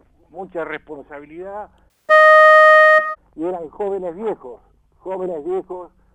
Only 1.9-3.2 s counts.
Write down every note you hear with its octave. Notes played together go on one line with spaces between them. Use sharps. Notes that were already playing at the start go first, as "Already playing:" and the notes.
D#5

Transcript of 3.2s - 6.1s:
y eran jóvenes viejos, jóvenes viejos